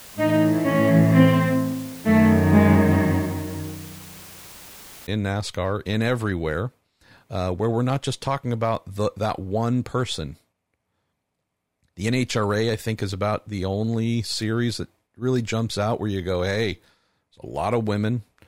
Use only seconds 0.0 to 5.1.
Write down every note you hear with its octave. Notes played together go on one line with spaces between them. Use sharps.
A2 E3 D#4
C#4
C4
F#2 D#3 A3
G#3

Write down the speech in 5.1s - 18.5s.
in NASCAR, in everywhere uh, where we're not just talking about the, that one person. The NHRA, I think, is about the only series that really jumps out where you go, hey, there's a lot of women.